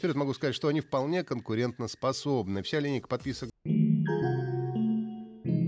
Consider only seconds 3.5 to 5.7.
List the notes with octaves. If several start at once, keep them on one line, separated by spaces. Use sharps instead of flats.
D#3 E3 F#3 G3 A3
F4 G#4 A#5 G6 G#6
C3 F4 F#4 F#5
A3
C3 E3 F3 G#3 D#4